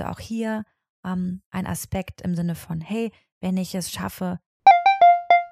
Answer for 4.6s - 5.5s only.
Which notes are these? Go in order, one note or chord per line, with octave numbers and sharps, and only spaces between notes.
G5
F5
G5
F5
F5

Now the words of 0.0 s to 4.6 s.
auch hier ähm, ein Aspekt im Sinne von, hey, wenn ich es schaffe,